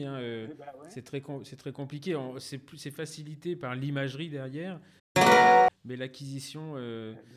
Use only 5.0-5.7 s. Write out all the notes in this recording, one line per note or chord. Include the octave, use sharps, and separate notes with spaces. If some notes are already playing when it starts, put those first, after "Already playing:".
F#3
A#3
B4
A#4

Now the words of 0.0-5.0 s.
Hein, euh, eh ben c'est très, c'est très compliqué. C'est, c'est facilité par l'imagerie derrière,